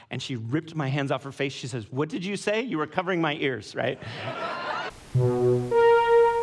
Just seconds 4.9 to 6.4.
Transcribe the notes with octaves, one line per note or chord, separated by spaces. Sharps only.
B2
A#4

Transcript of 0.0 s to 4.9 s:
And she ripped my hands off her face. She says, What did you say? You were covering my ears, right?